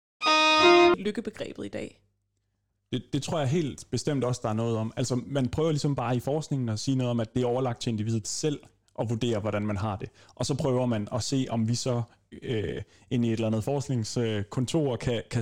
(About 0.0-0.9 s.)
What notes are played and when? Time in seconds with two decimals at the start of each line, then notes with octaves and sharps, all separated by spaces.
0.22 D#4 D#6
0.61 F4